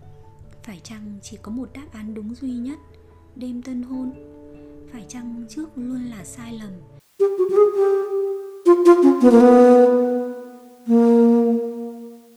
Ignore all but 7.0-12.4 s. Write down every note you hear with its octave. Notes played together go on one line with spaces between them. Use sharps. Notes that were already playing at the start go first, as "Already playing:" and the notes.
G4
F#4
G4
G#4
G4
F4
F4
C#4
B3
A#3
B3
A#3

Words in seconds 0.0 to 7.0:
Phải chăng chỉ có một đáp án đúng duy nhất, đêm tân hôn? Phải chăng trước luôn là sai lầm